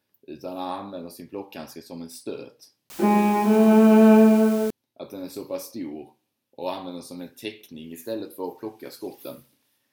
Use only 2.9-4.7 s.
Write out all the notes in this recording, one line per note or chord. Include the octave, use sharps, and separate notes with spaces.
G#3
A3